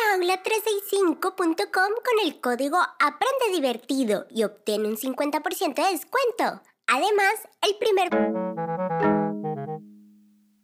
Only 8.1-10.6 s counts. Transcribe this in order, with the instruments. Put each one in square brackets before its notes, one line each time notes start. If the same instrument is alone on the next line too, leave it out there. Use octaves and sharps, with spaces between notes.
[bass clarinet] G#3 [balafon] A3 E4 A4 C#5
[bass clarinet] F#3
E3
E3
F#3
E3
[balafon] G#3 D#4 G#4
[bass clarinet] D#3
C#3
D#3